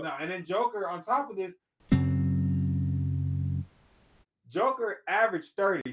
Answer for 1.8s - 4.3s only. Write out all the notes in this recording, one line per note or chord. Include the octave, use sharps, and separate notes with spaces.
F#2 C#3 F#3 C4